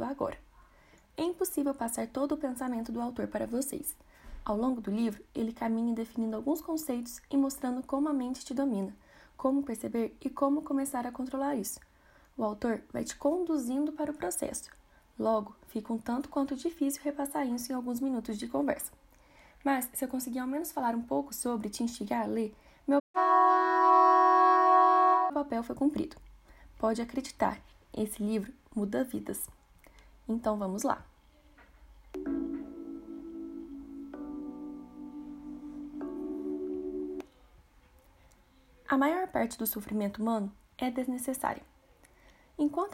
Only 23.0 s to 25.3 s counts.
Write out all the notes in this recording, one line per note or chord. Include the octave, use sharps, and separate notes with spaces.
E4 F#4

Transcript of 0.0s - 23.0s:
Agora. É impossível passar todo o pensamento do autor para vocês. Ao longo do livro, ele caminha definindo alguns conceitos e mostrando como a mente te domina, como perceber e como começar a controlar isso. O autor vai te conduzindo para o processo. Logo, fica um tanto quanto difícil repassar isso em alguns minutos de conversa. Mas, se eu conseguir ao menos falar um pouco sobre te instigar a ler, meu